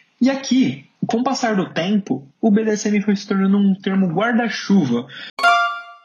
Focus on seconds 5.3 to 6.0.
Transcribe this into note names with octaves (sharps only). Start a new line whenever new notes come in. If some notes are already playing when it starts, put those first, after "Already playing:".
F5 C#6 D6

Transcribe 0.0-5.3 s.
E aqui, com o passar do tempo, o BDSM foi se tornando um termo guarda-chuva